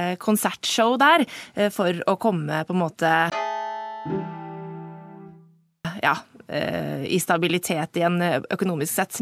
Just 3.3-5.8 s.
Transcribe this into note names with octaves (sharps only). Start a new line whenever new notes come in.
A3 G#4
E3 G3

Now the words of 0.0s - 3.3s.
konsertshow der for å komme på en måte